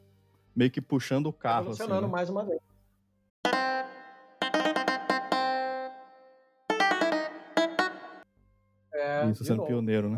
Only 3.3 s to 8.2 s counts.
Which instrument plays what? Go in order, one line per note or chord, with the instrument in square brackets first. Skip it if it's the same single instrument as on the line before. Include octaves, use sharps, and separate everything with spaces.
[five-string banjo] B3
C4
C4
D#4
C4
D#4
C4
C4
C4
C4
A4
G4
F#4
E4
D#4
E4
F#4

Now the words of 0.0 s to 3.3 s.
meio que puxando o carro. Funcionando assim, né? mais uma vez.